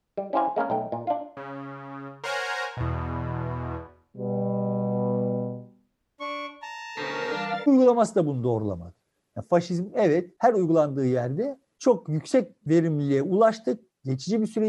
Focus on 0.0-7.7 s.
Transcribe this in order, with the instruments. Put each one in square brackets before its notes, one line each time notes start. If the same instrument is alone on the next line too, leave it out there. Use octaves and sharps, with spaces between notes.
[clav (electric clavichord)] G3
C#4 E4 G4 C5 F5 G#5
G#3 A#3 C#4 A#4
B1 A3 G5
A#2
D4 F4
[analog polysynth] C#3
A#4 C5 C#5 F#5 G#5 A#5
E2 B2
[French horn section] B2 G3
[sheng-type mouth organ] D4 C#6
A5 A#5
[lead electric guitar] B2 C#4 [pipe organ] D3 D4 C5 [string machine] A#4
[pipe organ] E3 G3 [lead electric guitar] D4 [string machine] F5 F6 A6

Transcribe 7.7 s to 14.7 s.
uygulaması da bunu doğrulamadı. Yani faşizm evet her uygulandığı yerde çok yüksek verimliliğe ulaştık geçici bir süre